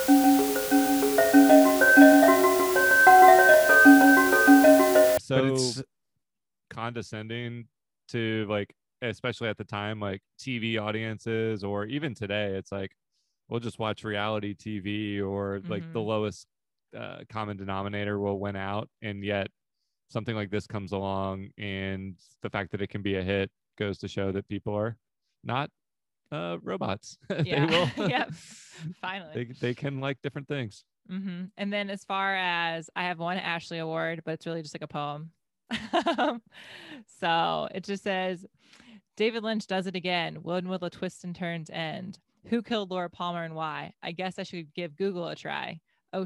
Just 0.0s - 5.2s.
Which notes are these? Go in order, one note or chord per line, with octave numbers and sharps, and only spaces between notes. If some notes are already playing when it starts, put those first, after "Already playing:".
Already playing: C5
C#4
C#4
G#4
C5
C#4
C#4
G#4
C5 E5
C#4
C#4 D#5
F#4
C5 C#5
C#4 D#5
C#4
E5
F#4
F#4
F#4
C#5
C#5
F#4 F#5
F#4
E5
C#5
D#5
C#5
A4 C#5
C#4
C#4 C#5
F#4
A4 C#5
C#4
C#4 D#5
F#4
C5 D#5